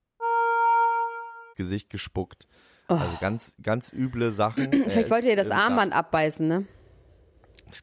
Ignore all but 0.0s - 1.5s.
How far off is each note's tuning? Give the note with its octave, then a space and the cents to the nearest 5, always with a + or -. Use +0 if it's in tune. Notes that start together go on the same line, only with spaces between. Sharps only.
A#4 -10